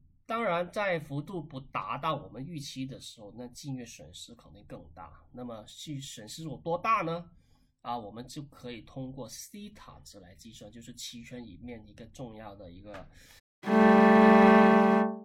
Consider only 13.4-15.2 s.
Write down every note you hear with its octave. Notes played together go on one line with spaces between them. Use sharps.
G3 A3